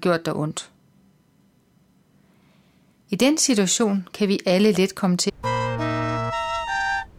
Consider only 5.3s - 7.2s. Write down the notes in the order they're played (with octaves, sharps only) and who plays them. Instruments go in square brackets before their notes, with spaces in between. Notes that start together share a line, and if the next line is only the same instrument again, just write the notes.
[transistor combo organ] A#2 [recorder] C5 [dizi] B5
[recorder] D#4 [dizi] E5
[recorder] A#5
[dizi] G5 [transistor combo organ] A5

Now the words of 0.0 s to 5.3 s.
gjort dig ondt. I den situation kan vi alle let komme til